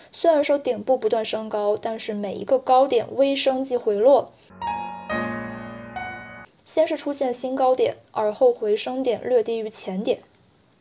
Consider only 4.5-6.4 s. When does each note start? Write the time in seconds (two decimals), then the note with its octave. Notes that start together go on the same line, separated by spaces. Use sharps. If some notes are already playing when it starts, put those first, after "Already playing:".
Already playing: F#1 F#2
4.62 A#5
4.67 G#5
5.10 A#1 A#2 G#3 C#4 D#5
5.96 F#5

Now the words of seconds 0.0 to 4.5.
虽然说顶部不断升高，但是每一个高点微升即回落，